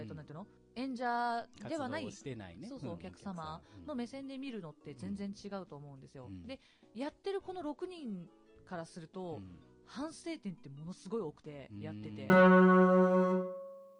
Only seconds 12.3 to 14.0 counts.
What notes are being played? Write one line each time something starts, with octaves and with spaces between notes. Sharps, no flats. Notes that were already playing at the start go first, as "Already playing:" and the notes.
Already playing: F#3